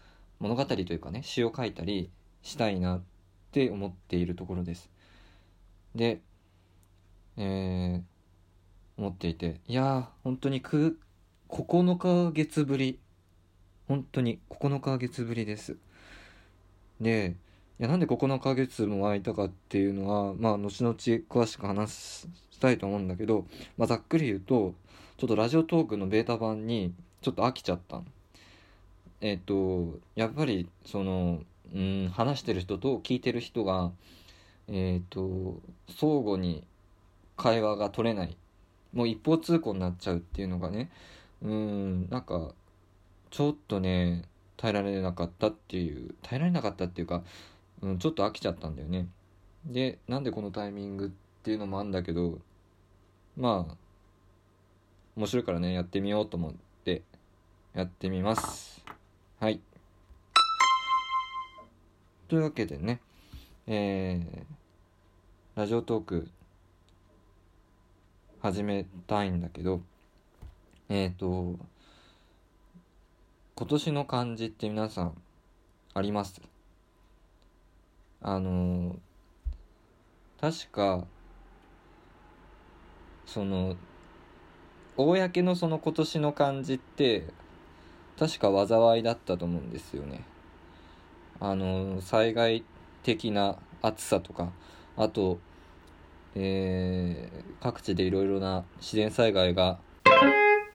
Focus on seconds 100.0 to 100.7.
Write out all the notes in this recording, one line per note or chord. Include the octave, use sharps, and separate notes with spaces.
C5
E5
C5
C#4
G#4